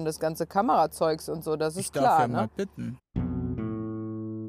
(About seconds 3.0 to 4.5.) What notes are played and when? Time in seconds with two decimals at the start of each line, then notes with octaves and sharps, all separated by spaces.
3.16 B1 F2 B2
3.58 A2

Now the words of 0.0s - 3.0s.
das ganze Kamerazeugs und so, das ist ich klar. Darf ja ne? mal bitten.